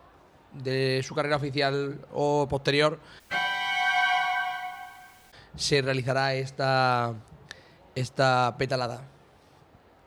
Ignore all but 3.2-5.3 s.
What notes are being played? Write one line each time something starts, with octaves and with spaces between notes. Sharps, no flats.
F#5 G5 B5 C#6